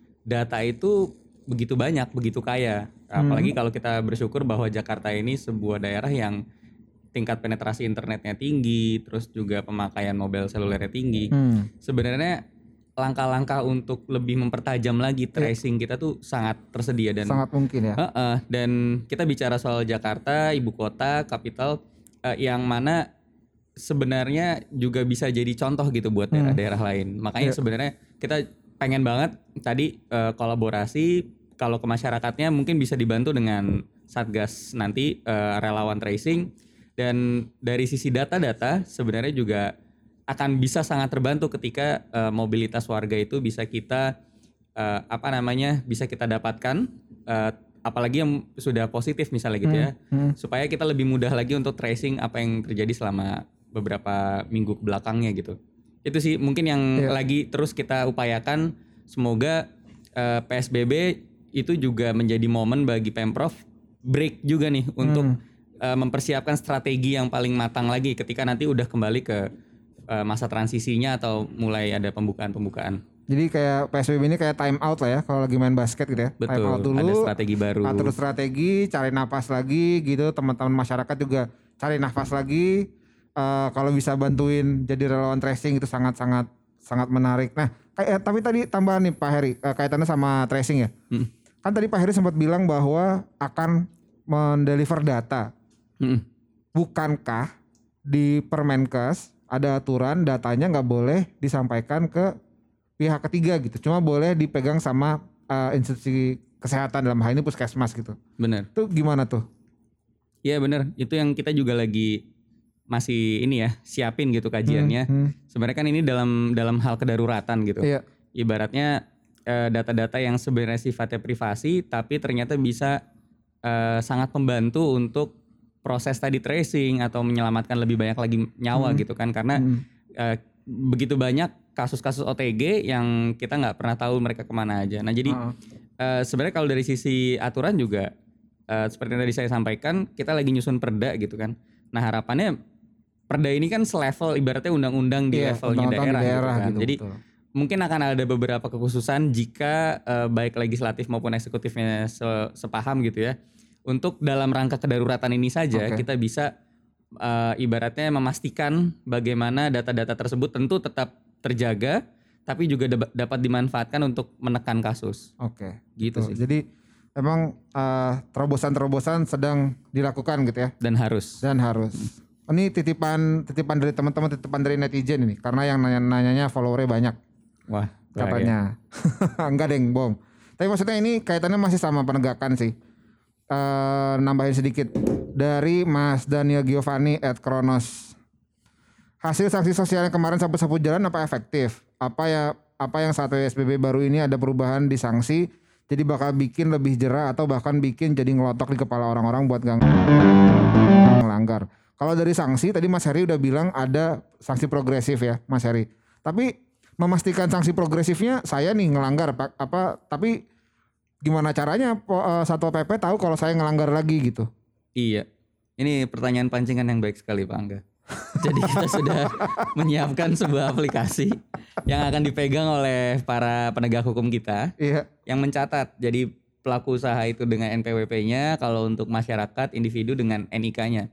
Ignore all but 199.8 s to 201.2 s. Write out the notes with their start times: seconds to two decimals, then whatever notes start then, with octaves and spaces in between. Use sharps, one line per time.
199.81 D2
199.94 F#2
200.07 D3
200.20 G2
200.48 A1
200.61 A1
200.75 A2
200.87 G3
201.05 B2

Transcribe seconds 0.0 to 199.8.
data itu begitu banyak, begitu kaya. Apalagi kalau kita bersyukur bahwa Jakarta ini sebuah daerah yang tingkat penetrasi internetnya tinggi, terus juga pemakaian mobil selulernya tinggi. Hmm. sebenarnya langkah-langkah untuk lebih mempertajam lagi tracing kita tuh sangat tersedia dan Sangat mungkin ya. Heeh, dan kita bicara soal Jakarta ibu kota kapital eh, yang mana sebenarnya juga bisa jadi contoh gitu buat daerah-daerah lain. Makanya sebenarnya kita pengen banget tadi eh, kolaborasi. Kalau ke masyarakatnya mungkin bisa dibantu dengan satgas nanti eh, relawan tracing dan dari sisi data-data sebenarnya juga akan bisa sangat terbantu ketika uh, mobilitas warga itu bisa kita uh, apa namanya bisa kita dapatkan uh, apalagi yang sudah positif misalnya gitu ya Hmm. supaya kita lebih mudah lagi untuk tracing apa yang terjadi selama beberapa minggu belakangnya gitu itu sih mungkin yang Iya. lagi terus kita upayakan semoga uh, PSBB itu juga menjadi momen bagi pemprov break juga nih untuk uh, mempersiapkan strategi yang paling matang lagi ketika nanti udah kembali ke uh, masa transisinya atau mulai ada pembukaan-pembukaan Jadi kayak PSBB ini kayak time out lah ya kalau lagi main basket gitu ya. time betul out dulu. ada strategi baru atur strategi, cari nafas lagi gitu. Teman-teman masyarakat juga cari nafas lagi. Eh, kalau bisa bantuin jadi relawan tracing itu sangat-sangat sangat menarik. Nah, kayak tapi tadi tambahan nih Pak Heri eh, kaitannya sama tracing ya. Hmm. Kan tadi Pak Heri sempat bilang bahwa akan mendeliver data. Mm-mm. Bukankah di Permenkes ada aturan datanya nggak boleh disampaikan ke pihak ketiga gitu. Cuma boleh dipegang sama eh, institusi kesehatan dalam hal ini puskesmas gitu. bener Itu gimana tuh? Iya bener, itu yang kita juga lagi masih ini ya siapin gitu kajiannya. Hmm, Sebenarnya kan ini dalam dalam hal kedaruratan gitu. Iya. Ibaratnya eh, data-data yang sebenarnya sifatnya privasi, tapi ternyata bisa eh, sangat membantu untuk proses tadi tracing atau menyelamatkan lebih banyak lagi nyawa gitu kan, karena Hmm. eh, begitu banyak kasus-kasus OTG yang kita nggak pernah tahu mereka ke mana aja. Nah jadi Ah. eh, sebenarnya kalau dari sisi aturan juga eh, seperti yang tadi saya sampaikan, kita lagi nyusun perda gitu kan. Nah harapannya perda ini kan selevel ibaratnya undang-undang di Iya, levelnya undang-undang di daerah, daerah gitu kan. gitu, Jadi betul. mungkin akan ada beberapa kekhususan jika eh, baik legislatif maupun eksekutifnya se- sepaham gitu ya. Untuk dalam rangka kedaruratan ini saja Oke. kita bisa eh, ibaratnya memastikan bagaimana data-data tersebut tentu tetap terjaga tapi juga dap- dapat dimanfaatkan untuk menekan kasus. Oke. Gitu Tuh, sih. Jadi emang eh, terobosan-terobosan sedang dilakukan gitu ya Dan harus. dan harus. Ini titipan titipan dari teman-teman, titipan dari netizen ini karena yang nanya-nanyanya followernya banyak Wah, katanya. Enggak deng, bohong. Tapi maksudnya ini kaitannya masih sama penegakan sih. Eh nambahin sedikit dari Mas Daniel Giovanni at Kronos. Hasil sanksi sosial yang kemarin sapu-sapu jalan apa efektif? Apa ya apa yang saat PSBB baru ini ada perubahan di sanksi jadi bakal bikin lebih jerah atau bahkan bikin jadi ngelotok di kepala orang-orang buat gak